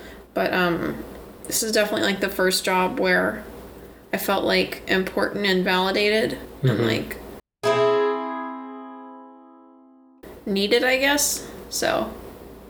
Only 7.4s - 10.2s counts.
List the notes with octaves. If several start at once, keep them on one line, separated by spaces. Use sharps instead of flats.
C4 E4 G#4